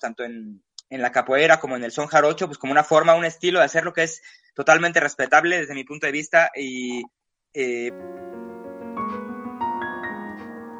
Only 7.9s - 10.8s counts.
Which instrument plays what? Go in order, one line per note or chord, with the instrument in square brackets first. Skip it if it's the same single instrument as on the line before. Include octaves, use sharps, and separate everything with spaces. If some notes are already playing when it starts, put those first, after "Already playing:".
Already playing: [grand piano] F#3 C#4
F4
F4
A#3
A#3
C#4
A#3
[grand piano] G#3 [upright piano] C#6
[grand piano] B4
B3
B3
[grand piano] F4 [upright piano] A#5
[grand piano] F4 [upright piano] G#6
[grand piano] F4
[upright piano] A#6
[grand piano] G#3
D#4
A#3
A#3